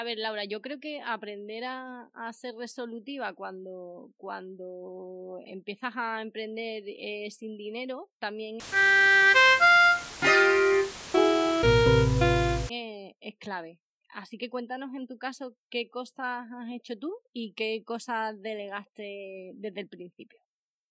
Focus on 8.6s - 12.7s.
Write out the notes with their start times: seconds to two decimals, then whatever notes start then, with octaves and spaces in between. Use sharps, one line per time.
8.74 G4
9.35 C5
9.61 F5
10.22 F4 G4 D#5
11.14 E4 F#4 G#4
11.63 A1 B2 A#4
11.85 A1 C3 B4
12.21 F4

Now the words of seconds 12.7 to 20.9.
es, es clave. Así que cuéntanos en tu caso qué cosas has hecho tú y qué cosas delegaste desde el principio.